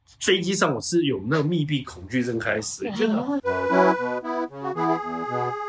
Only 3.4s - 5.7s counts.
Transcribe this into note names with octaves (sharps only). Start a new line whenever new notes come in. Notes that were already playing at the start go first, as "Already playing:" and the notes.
F#2 B4
F#3 C#4 E4
B2
B3 E4
C#3
F#4
E3 B3 E4 G#4
G#4
E2
B2 B3